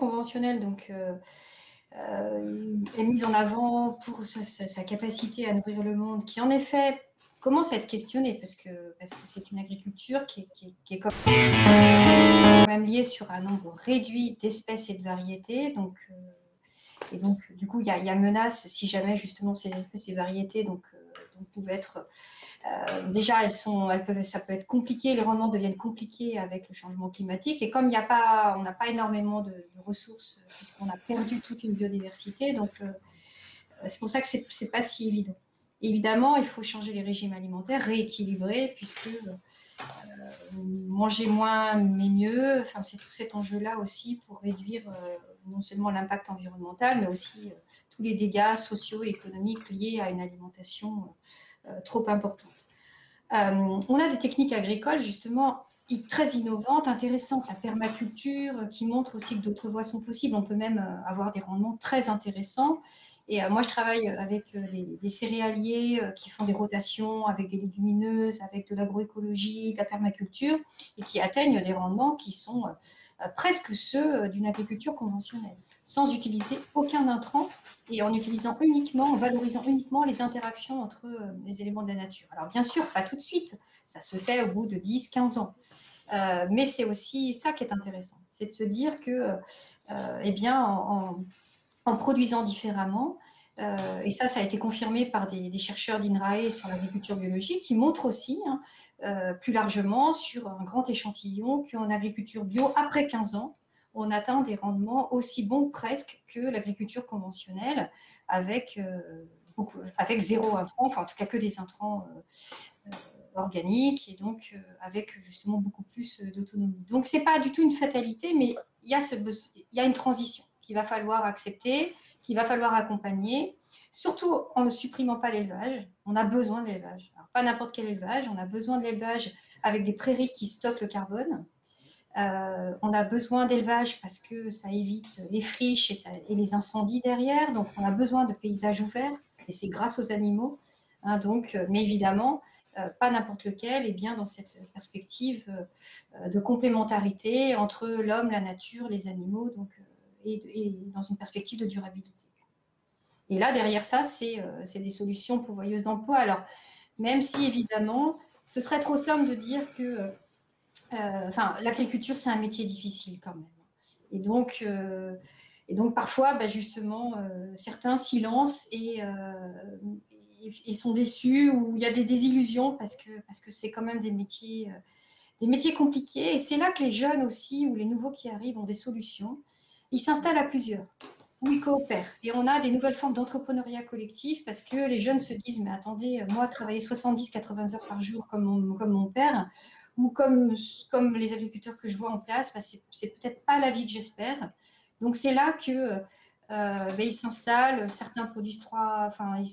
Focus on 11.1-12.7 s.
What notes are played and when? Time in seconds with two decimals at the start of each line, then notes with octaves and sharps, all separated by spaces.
11.26 B2 A4
11.53 A2
11.66 G#2 G#3
11.78 A2
11.98 B2
12.05 A2 D#4
12.44 G#3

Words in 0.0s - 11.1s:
conventionnelle donc est mise en avant pour sa, capacité à nourrir le monde, qui en effet commence à être questionnée parce que parce que c'est une agriculture qui est, quand